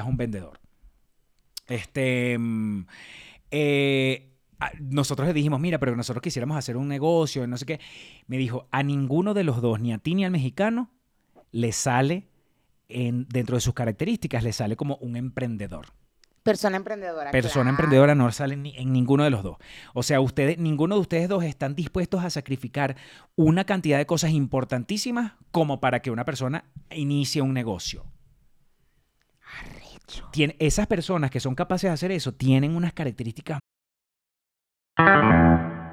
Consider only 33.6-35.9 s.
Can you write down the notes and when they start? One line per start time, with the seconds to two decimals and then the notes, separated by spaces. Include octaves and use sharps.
34.99 E3
35.07 G3
35.15 D3
35.22 A2
35.30 E2